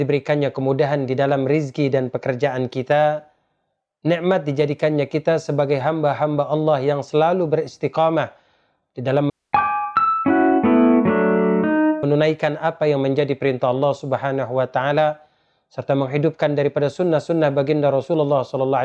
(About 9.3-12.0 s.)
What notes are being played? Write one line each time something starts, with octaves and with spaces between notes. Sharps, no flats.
G#5 D6 G6
E6
C#4 E4 F#4
A3 B3 E4
F#3 A3 D4
D#4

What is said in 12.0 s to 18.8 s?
menunaikan apa yang menjadi perintah Allah Subhanahu wa taala serta menghidupkan daripada sunnah-sunnah baginda Rasulullah sallallahu